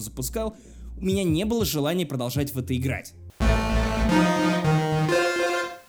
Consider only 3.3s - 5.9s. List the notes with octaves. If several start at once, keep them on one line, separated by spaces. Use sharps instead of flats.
A1 A3
F3 D#4
D#3
F4 C5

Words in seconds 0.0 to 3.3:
запускал, у меня не было желания продолжать в это играть.